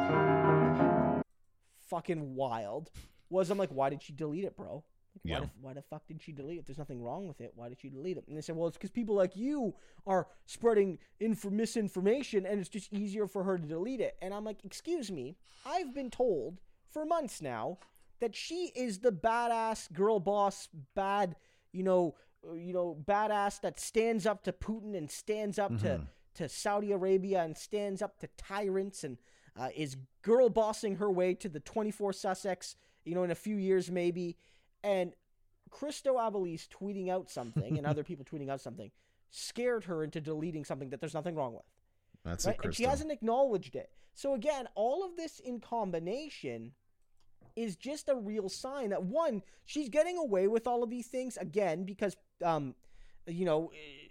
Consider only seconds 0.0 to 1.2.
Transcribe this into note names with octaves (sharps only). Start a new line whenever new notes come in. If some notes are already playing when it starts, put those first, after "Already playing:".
Already playing: F#2 F5
D#3 G3
F#2
D#3 G3
E2
C#3 F3 G#3
E2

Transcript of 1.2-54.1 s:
fucking wild, was I'm like, why did she delete it, bro? Why, Yeah. the, why the fuck did she delete it? There's nothing wrong with it. Why did she delete it? And they said, well, it's because people like you are spreading inf- misinformation and it's just easier for her to delete it. And I'm like, excuse me, I've been told for months now that she is the badass girl boss, bad, you know, you know, badass that stands up to Putin and stands up to to Saudi Arabia and stands up to tyrants and uh, is girl bossing her way to the 24 Sussex, you know, in a few years maybe. And Christo Aivalis tweeting out something and other people tweeting out something scared her into deleting something that there's nothing wrong with. That's Right? it, And she hasn't acknowledged it. So again, all of this in combination is just a real sign that one, she's getting away with all of these things again because um you know,